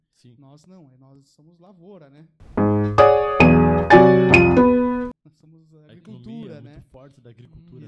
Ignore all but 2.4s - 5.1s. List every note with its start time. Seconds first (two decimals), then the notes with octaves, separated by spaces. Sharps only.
2.57 G#2
2.98 G#4 C#5 D5 F#5 D#6
3.40 B1 E2 G#4 D#7
3.90 C3 F#3 F#4 D5 G#5 A6
4.30 C2 F2 F4 D#7
4.57 B3